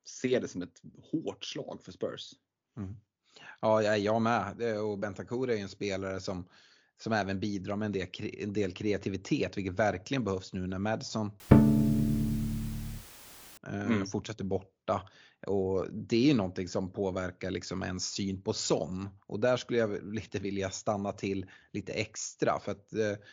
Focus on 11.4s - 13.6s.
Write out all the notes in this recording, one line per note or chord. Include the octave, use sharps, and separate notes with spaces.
D1 C#3 A3 D4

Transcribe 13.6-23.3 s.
eh, mm. fortsätter borta. Och det är ju någonting som påverkar liksom ens syn på Son. Och där skulle jag lite vilja stanna till lite extra för att eh,